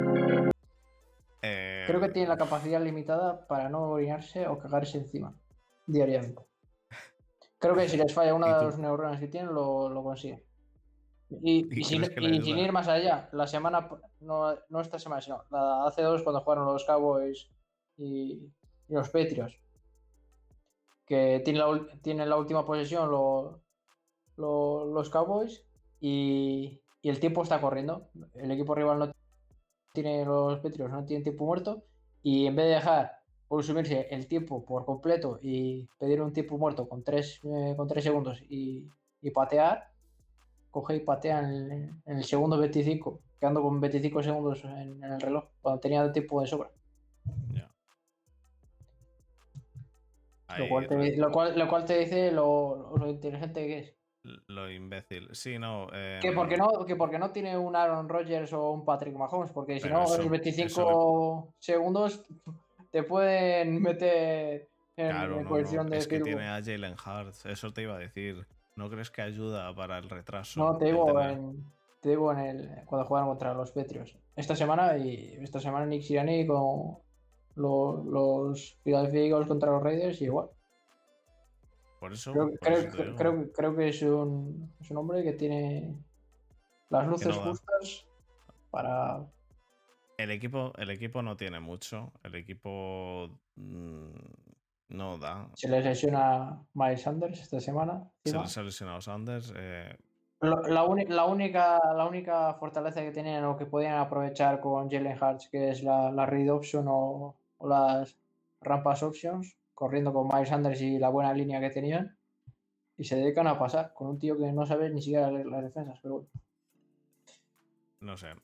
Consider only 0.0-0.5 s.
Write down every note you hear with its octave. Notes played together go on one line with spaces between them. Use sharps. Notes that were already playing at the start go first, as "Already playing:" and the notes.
Already playing: C#3 F3 G#3 C4 F4
C#5
B4